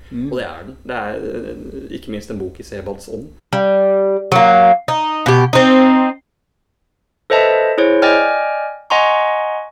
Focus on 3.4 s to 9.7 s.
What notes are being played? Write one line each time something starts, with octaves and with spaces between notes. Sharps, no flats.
G3
F#3 A#3
D#4
B2 G4
C4 D#4
A4 B4 C5 D#5 E5 A5
E4 G#4 C5 C#5
D5 D#5 G5 G#5 F6
D#5 F#5 G#5 A#5 C6 C#6